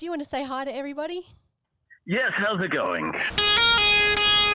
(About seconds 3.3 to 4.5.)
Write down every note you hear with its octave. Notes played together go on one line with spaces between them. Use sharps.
G#4
A#4
G#4
G#4